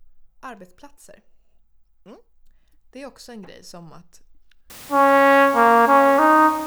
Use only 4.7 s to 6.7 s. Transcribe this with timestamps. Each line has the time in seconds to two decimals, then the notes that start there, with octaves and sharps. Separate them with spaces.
4.92 C#4
5.56 A#3
5.88 C#4
6.19 D#4